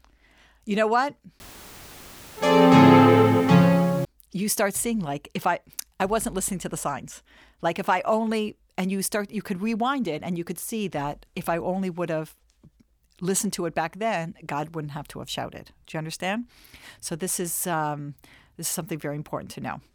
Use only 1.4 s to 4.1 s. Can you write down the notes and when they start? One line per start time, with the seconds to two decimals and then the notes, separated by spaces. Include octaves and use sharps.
2.42 F3 C4 G#4 A4 D5
2.72 A2 D3 G#4
3.49 C#3 F3 C#4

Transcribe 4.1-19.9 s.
You start seeing, like, if I, I wasn't listening to the signs. Like, if I only and you start you could rewind it and you could see that if I only would have listened to it back then, God wouldn't have to have shouted. Do you understand? So this is um, this is something very important to know.